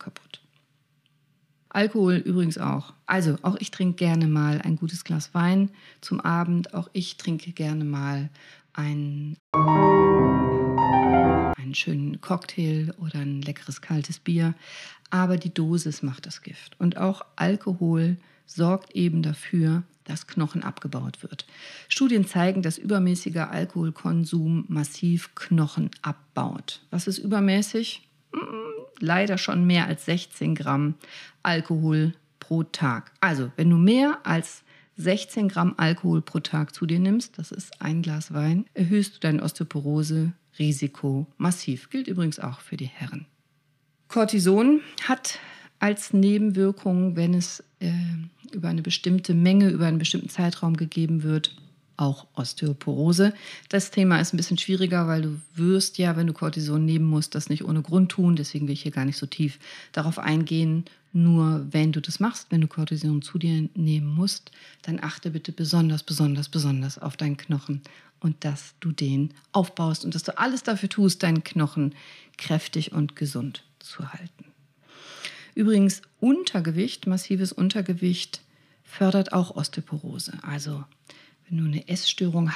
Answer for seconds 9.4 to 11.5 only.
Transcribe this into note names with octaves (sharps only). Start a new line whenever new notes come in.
D#3 C#6
A#5
G3
A#5
E2
C3
C3
C3
A#5
C3 A5
G5
F2 F#5
F5
E2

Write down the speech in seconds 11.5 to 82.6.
einen schönen Cocktail oder ein leckeres kaltes Bier. Aber die Dosis macht das Gift. Und auch Alkohol sorgt eben dafür, dass Knochen abgebaut wird. Studien zeigen, dass übermäßiger Alkoholkonsum massiv Knochen abbaut. Was ist übermäßig? Leider schon mehr als 16 Gramm Alkohol pro Tag. Also, wenn du mehr als 16 Gramm Alkohol pro Tag zu dir nimmst, das ist ein Glas Wein, erhöhst du dein Osteoporose-Risiko massiv. Gilt übrigens auch für die Herren. Cortison hat als Nebenwirkung, wenn es äh, über eine bestimmte Menge, über einen bestimmten Zeitraum gegeben wird, auch Osteoporose. Das Thema ist ein bisschen schwieriger, weil du wirst ja, wenn du Cortison nehmen musst, das nicht ohne Grund tun. Deswegen will ich hier gar nicht so tief darauf eingehen. Nur wenn du das machst, wenn du Cortison zu dir nehmen musst, dann achte bitte besonders, besonders, besonders auf deinen Knochen und dass du den aufbaust und dass du alles dafür tust, deinen Knochen kräftig und gesund zu halten. Übrigens, Untergewicht, massives Untergewicht fördert auch Osteoporose. Also wenn du eine Essstörung